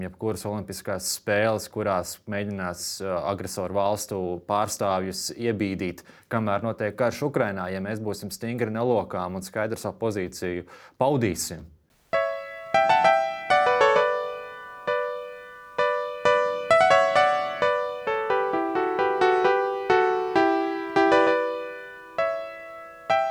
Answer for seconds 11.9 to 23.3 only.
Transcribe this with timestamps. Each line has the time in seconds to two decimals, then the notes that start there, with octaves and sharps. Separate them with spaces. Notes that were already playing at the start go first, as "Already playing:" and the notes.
12.13 C#5 E5
12.74 E5 G5
12.89 F#5 A5
13.04 E5 G5
13.50 D5 F#5
13.66 B4 D5
13.81 A4 C#5
13.96 B4 D5
14.87 B4 D5
15.78 B4 D5
16.25 B4 D5
16.71 E5
16.81 F#5
16.90 C#5 E5
17.16 D5 F#5
17.62 B4 D5
18.07 A4 C#5
18.30 G4 B4
18.53 E4 G4
18.75 F#4 A4
18.99 G4 B4
19.21 F#4 A4
19.44 G4 B4
19.90 F#4 A4
20.35 E4 G4
20.96 E4 G4
21.12 B4 D5
21.27 B4 D5
22.18 C#5 E5
23.10 E5 G5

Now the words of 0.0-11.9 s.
jebkuras olimpiskās spēles, kurās mēģinās agresoru valstu pārstāvjus iebīdīt, kamēr notiek karš Ukrajinā. Ja mēs būsim stingri nelokām un skaidru savu pozīciju paudīsim,